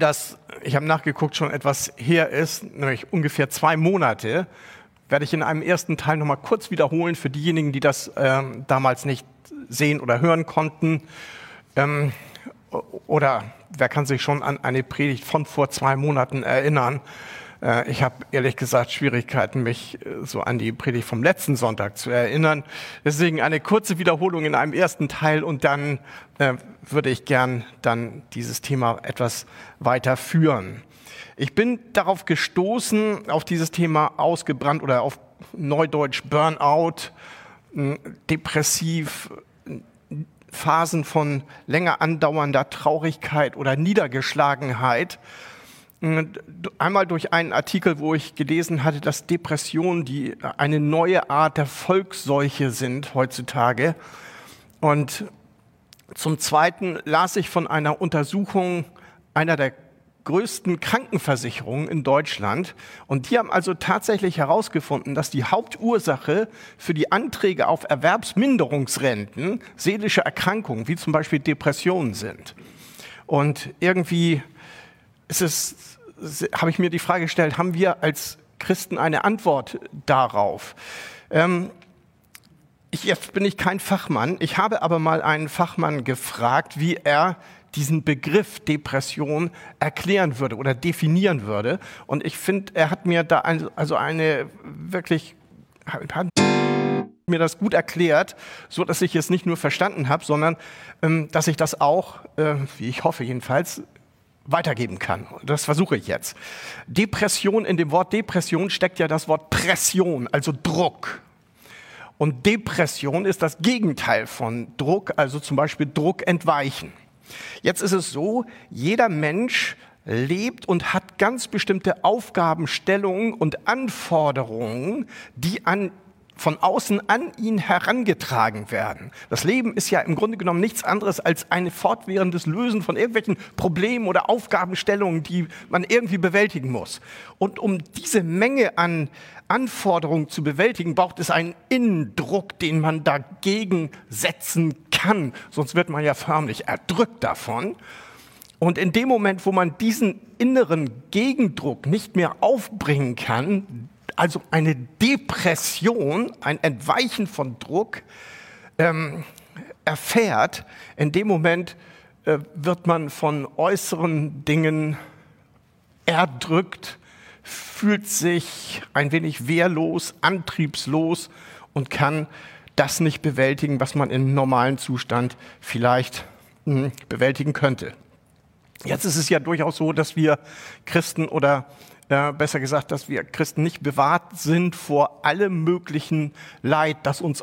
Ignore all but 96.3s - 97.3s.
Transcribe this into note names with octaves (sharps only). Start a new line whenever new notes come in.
A#2 D3 G3 B3 F4